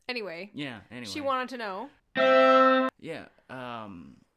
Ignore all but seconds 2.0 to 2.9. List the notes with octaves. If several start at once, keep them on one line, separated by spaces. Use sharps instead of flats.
C4 E5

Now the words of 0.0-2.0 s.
Anyway, Yeah. Anyway. she wanted to know.